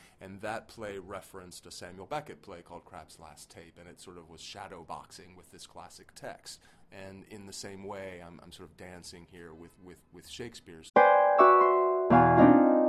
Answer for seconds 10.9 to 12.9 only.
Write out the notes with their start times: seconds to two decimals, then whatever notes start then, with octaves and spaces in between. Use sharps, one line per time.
10.96 B4 C5 D5 G5 G#5
11.38 F#4 B4 E5 C#6 D6 E6
11.61 C6
12.10 E2 B2 F5 G#5
12.37 C4 D4 D#4 F4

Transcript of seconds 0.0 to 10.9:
And that play referenced a Samuel Beckett play called Krapp's Last Tape, and it sort of was shadow boxing with this classic text. And in the same way, I'm, I'm sort of dancing here with, with, with Shakespeare's